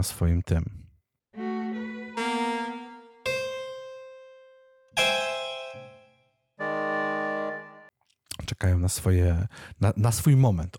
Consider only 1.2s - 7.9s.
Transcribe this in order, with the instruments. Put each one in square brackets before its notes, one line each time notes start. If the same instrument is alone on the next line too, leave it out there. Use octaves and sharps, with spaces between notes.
[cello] A3 F#4
B4
[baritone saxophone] A#3 [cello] B3 [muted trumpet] A#5
[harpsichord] C5
C5 E5 G5 G#5
[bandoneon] D#3 G#3 D5